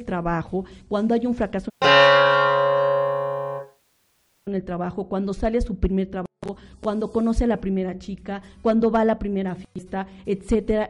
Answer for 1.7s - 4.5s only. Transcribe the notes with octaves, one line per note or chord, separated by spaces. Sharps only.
C#3 C4